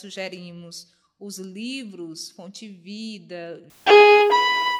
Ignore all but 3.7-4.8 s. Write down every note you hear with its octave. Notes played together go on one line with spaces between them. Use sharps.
G#4
B5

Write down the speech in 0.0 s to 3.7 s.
sugerimos os livros Fonte Vida,